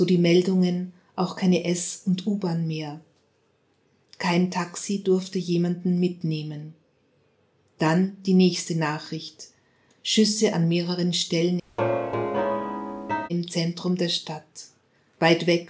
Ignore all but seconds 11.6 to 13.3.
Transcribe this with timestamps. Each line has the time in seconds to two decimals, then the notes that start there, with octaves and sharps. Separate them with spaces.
11.78 A#2 A3 C#4 C5
12.13 A#2 G#3
12.34 B3 C#4 D#4 E4
13.09 D#4 E5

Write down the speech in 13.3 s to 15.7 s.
im Zentrum der Stadt, weit weg